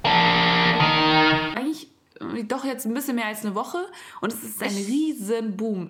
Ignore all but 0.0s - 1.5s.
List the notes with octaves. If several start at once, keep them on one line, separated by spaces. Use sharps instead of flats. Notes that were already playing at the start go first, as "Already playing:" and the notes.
A#3 D4
D#3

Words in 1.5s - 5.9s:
eigentlich doch jetzt ein bisschen mehr als eine Woche und es ist ein riesen Boom.